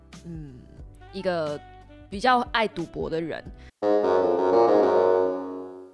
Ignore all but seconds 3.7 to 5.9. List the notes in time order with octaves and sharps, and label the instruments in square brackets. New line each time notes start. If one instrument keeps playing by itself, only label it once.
[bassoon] G#2
F#2
F2
F#2
A#2
G#2
F#2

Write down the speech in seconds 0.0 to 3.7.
嗯一个比较爱赌博的人，